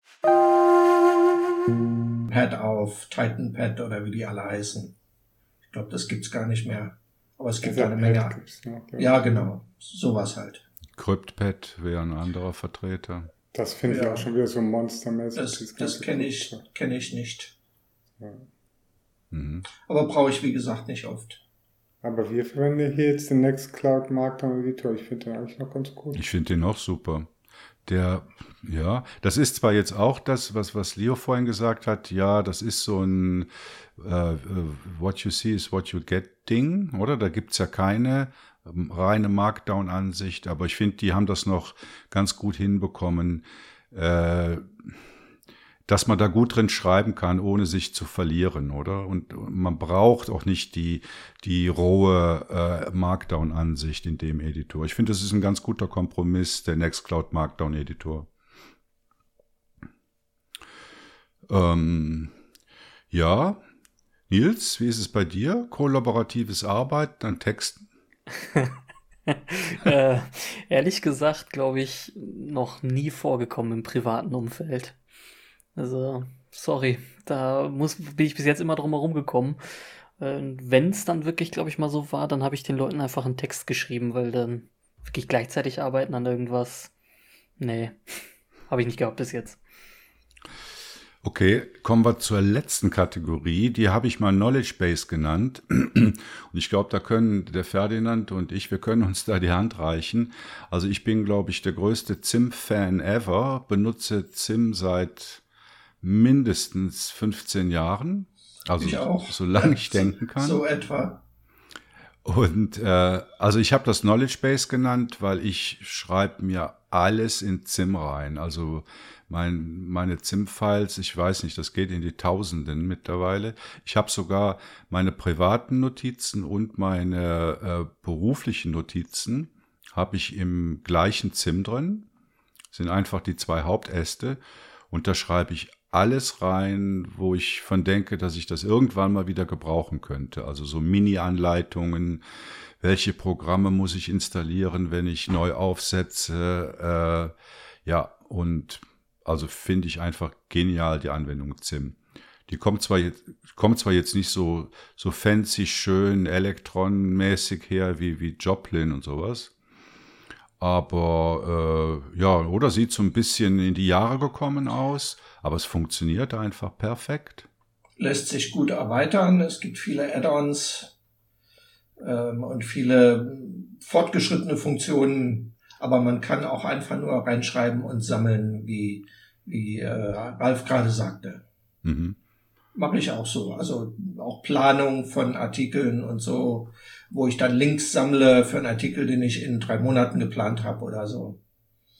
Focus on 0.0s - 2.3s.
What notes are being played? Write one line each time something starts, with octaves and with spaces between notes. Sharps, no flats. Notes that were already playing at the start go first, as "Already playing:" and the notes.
F4 D#5 G5
A#2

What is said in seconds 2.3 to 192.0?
Pad auf, Titan Pad oder wie die alle heißen. Ich glaube, das gibt's gar nicht mehr. Aber es gibt eine Menge. Noch, ja, genau. Sowas halt. CryptPad wäre ein anderer Vertreter. Das finde ich ja. auch schon wieder so monstermäßig. Das, das kenne ich, kenne ich nicht. Ja. Mhm. Aber brauche ich, wie gesagt, nicht oft. Aber wir verwenden hier jetzt den Nextcloud Markdown Editor. Ich finde den eigentlich noch ganz gut. Ich finde den auch super. Der, ja, das ist zwar jetzt auch das, was, was Leo vorhin gesagt hat, ja, das ist so ein äh, äh What you see is what you get Ding, oder? Da gibt's ja keine ähm, reine Markdown-Ansicht, aber ich finde, die haben das noch ganz gut hinbekommen, äh, dass man da gut drin schreiben kann, ohne sich zu verlieren, oder? Und man braucht auch nicht die, die rohe äh, Markdown-Ansicht in dem Editor. Ich finde, das ist ein ganz guter Kompromiss, der Nextcloud Markdown-Editor. Ähm, ja, Nils, wie ist es bei dir? Kollaboratives Arbeiten an Texten? äh, ehrlich gesagt, glaube ich, noch nie vorgekommen im privaten Umfeld. Also, sorry, da muss, bin ich bis jetzt immer drum herum gekommen. Wenn es dann wirklich, glaube ich, mal so war, dann habe ich den Leuten einfach einen Text geschrieben, weil dann wirklich gleichzeitig arbeiten an irgendwas. Nee, habe ich nicht gehabt bis jetzt. Okay, kommen wir zur letzten Kategorie. Die habe ich mal Knowledge Base genannt. Und ich glaube, da können der Ferdinand und ich, wir können uns da die Hand reichen. Also ich bin, glaube ich, der größte ZIM-Fan ever, benutze ZIM seit mindestens 15 Jahren. Also ich auch. solange ich denken kann. So etwa. Und äh, also ich habe das Knowledge Base genannt, weil ich schreibe mir alles in ZIM rein. Also mein, meine ZIM-Files, ich weiß nicht, das geht in die Tausenden mittlerweile. Ich habe sogar meine privaten Notizen und meine äh, beruflichen Notizen habe ich im gleichen ZIM drin. sind einfach die zwei Hauptäste. Und da schreibe ich alles rein, wo ich von denke, dass ich das irgendwann mal wieder gebrauchen könnte. Also so Mini-Anleitungen, welche Programme muss ich installieren, wenn ich neu aufsetze. Äh, ja, und also finde ich einfach genial die Anwendung ZIM. Die kommt zwar jetzt, kommt zwar jetzt nicht so, so fancy, schön, elektronmäßig her wie, wie Joplin und sowas. Aber äh, ja, oder sieht so ein bisschen in die Jahre gekommen aus, aber es funktioniert einfach perfekt. Lässt sich gut erweitern. Es gibt viele Add-ons ähm, und viele fortgeschrittene Funktionen, aber man kann auch einfach nur reinschreiben und sammeln, wie, wie äh, Ralf gerade sagte. Mhm. Mache ich auch so. Also auch Planung von Artikeln und so, wo ich dann Links sammle für einen Artikel, den ich in drei Monaten geplant habe oder so.